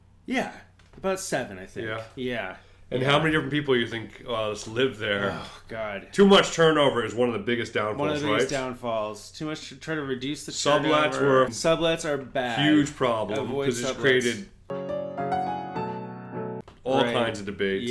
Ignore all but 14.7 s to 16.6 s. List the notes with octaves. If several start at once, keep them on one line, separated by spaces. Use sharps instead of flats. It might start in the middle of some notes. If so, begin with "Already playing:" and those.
Already playing: C#3 F#3 C#4 G#4 C#5
D5
C#3 F#3 C#4 G#4 F5
F#5
G#5
B2 F#3 A3 A5
B2 F#3 A3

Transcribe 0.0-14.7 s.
Yeah. About 7, I think. Yeah. Yeah. And Yeah. how many different people you think uh, just lived there? Oh god. Too much turnover is one of the biggest downfalls, One of the right? downfalls. Too much to try to reduce the Sublets turnover. were- sublets are bad. Huge problem because it's created